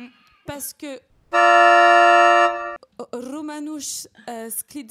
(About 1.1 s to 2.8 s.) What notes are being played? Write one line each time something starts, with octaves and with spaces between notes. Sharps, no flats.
F4 D5 A#5 E6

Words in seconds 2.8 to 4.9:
euh, Romanus euh,